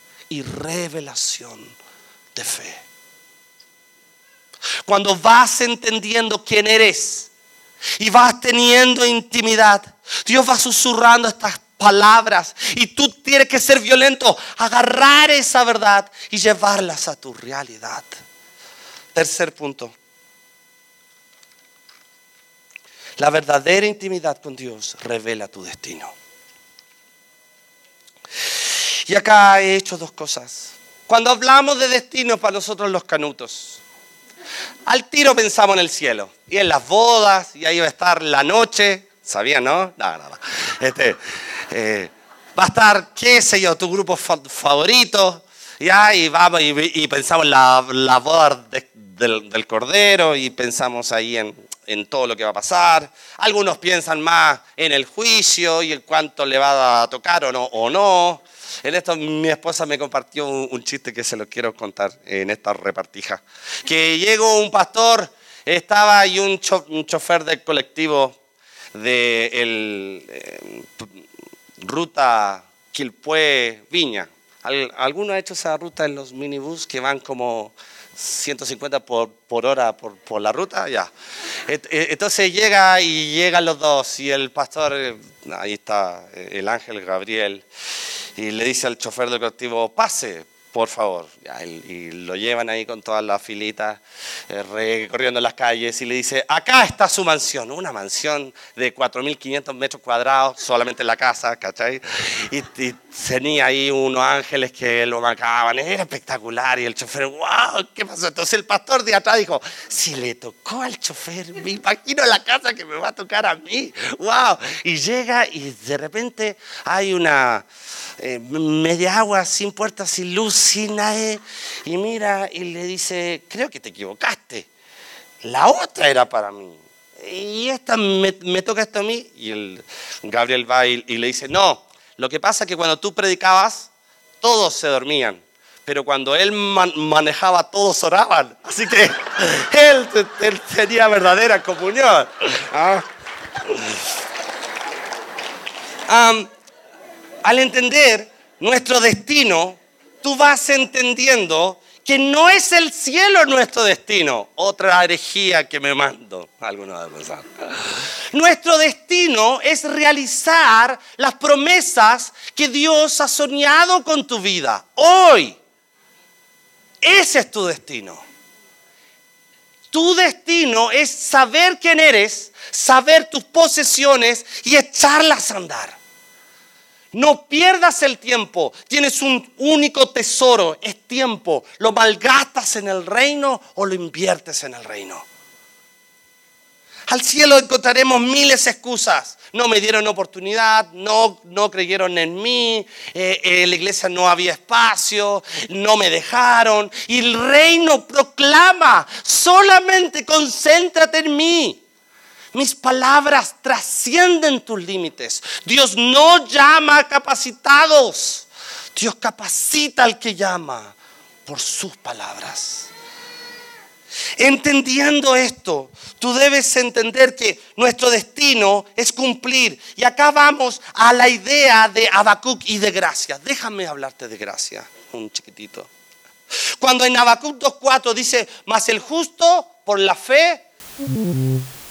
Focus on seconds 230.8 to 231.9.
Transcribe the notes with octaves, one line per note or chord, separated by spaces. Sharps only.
C#4
C3
A3
F3
C3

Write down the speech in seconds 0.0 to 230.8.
y revelación de fe. Cuando vas entendiendo quién eres y vas teniendo intimidad, Dios va susurrando estas palabras y tú tienes que ser violento, agarrar esa verdad y llevarlas a tu realidad. Tercer punto. La verdadera intimidad con Dios revela tu destino. Y acá he hecho dos cosas. Cuando hablamos de destino para nosotros los canutos, al tiro pensamos en el cielo y en las bodas, y ahí va a estar la noche, ¿sabían, no? No, no. Este, eh, va a estar, qué sé yo, tu grupo favorito, ¿ya? y vamos y, pensamos en la, boda del, del, cordero y pensamos ahí en, en todo lo que va a pasar. Algunos piensan más en el juicio y en cuánto le va a tocar o no. O no. En esto mi esposa me compartió un, chiste que se lo quiero contar en esta repartija. Que llegó un pastor, estaba ahí un, chofer del colectivo de el, eh, ruta Quilpué Viña. ¿Alguno ha hecho esa ruta en los minibús que van como 150 por, por hora por, por, la ruta, ya. E, entonces llega y llegan los dos y el pastor, eh, ahí está eh, el ángel Gabriel, y le dice al chofer del colectivo, pase, por favor. Y lo llevan ahí con todas las filitas, eh, recorriendo las calles y le dice, acá está su mansión, una mansión de 4.500 metros cuadrados, solamente en la casa, ¿cachai? Y, tenía ahí unos ángeles que lo marcaban, era espectacular y el chofer, wow, ¿qué pasó? Entonces el pastor de atrás dijo, si le tocó al chofer, me imagino la casa que me va a tocar a mí, wow. Y llega y de repente hay una eh, media agua, sin puertas, sin luz, sin nadie. Y mira y le dice, creo que te equivocaste. La otra era para mí. Y esta me, toca esto a mí. Y el Gabriel va y, le dice, no, lo que pasa es que cuando tú predicabas, todos se dormían. Pero cuando él manejaba, todos oraban. Así que él, tenía verdadera comunión. Ah al entender nuestro destino, tú vas entendiendo que no es el cielo nuestro destino. Otra herejía que me mando. Algunos de Nuestro destino es realizar las promesas que Dios ha soñado con tu vida. Hoy. Ese es tu destino. Tu destino es saber quién eres, saber tus posesiones y echarlas a andar. No pierdas el tiempo. Tienes un único tesoro, es tiempo. ¿Lo malgastas en el reino o lo inviertes en el reino? Al cielo encontraremos miles de excusas. No me dieron oportunidad, no, no creyeron en mí, eh, en la iglesia no había espacio, no me dejaron. Y el reino proclama, solamente concéntrate en mí. Mis palabras trascienden tus límites. Dios no llama a capacitados. Dios capacita al que llama por sus palabras. Entendiendo esto, tú debes entender que nuestro destino es cumplir. Y acá vamos a la idea de Habacuc y de gracia. Déjame hablarte de gracia, un chiquitito. Cuando en Habacuc 2.4 dice, mas el justo por la fe